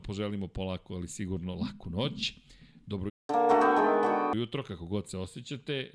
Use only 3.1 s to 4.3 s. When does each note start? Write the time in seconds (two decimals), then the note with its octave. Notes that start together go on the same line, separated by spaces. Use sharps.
3.29 D3 A#3
3.49 D3 A3 F#4 A#4
3.61 B3 G5
3.76 D#3 G#3 G#4
4.03 D3 F#4 G5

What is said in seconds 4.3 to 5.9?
jutro, kako god se osjećate,